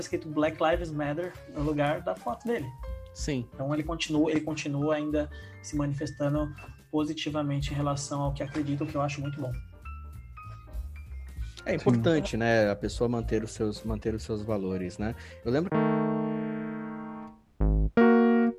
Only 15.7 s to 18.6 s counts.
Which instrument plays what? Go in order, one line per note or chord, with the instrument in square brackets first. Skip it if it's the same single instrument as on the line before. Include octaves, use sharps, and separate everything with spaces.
[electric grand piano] D#3 A3
[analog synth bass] G#1
[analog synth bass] A#3 [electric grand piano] F#4 A#4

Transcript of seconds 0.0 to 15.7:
escrito Black Lives Matter no lugar da foto dele. Sim. Então ele continua, ele continua ainda se manifestando positivamente em relação ao que acredita, o que eu acho muito bom. É importante, né, a pessoa manter os seus, manter os seus valores, né? Eu lembro